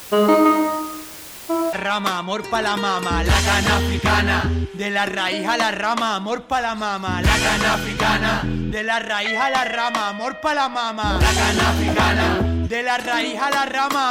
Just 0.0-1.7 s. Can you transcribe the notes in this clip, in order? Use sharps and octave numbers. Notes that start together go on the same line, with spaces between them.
G#3
D#4
D#4
E4